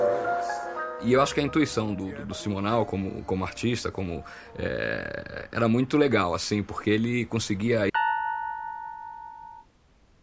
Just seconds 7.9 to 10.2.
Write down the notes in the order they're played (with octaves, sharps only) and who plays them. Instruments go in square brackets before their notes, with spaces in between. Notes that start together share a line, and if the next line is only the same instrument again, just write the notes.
[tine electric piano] A5 A#5 F#6